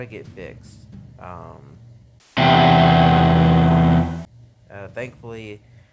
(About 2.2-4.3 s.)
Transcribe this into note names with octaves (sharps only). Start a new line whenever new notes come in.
E2 C3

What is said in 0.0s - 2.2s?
to get fixed. Um,